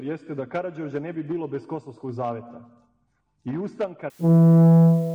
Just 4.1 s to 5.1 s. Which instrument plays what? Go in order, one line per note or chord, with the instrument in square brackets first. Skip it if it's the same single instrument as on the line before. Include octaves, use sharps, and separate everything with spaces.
[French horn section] E3